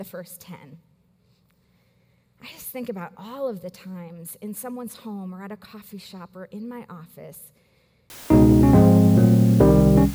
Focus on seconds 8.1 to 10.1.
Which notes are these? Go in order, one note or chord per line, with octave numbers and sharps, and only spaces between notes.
C#2 B2 G#3 D#4
C#4
G#2 F3 G#3 C4
A#2 F#3 A3
C2 C3 D#3 G3
C#4